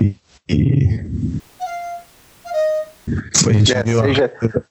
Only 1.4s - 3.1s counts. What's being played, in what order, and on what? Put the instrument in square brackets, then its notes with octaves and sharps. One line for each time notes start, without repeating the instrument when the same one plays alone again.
[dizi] F#5
F5
F5
D#5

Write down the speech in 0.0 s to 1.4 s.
E, e